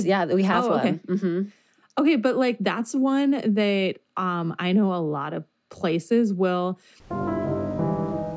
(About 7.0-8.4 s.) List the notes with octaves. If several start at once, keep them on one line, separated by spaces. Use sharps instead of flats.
G1 G2 D3 F4
E4
G1 G2 D3 D#4
G#1 G2 E3
E3 D#4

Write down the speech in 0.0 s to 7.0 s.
Yeah, we have Oh, one. okay. hmm Okay, but like that's one that um I know a lot of places will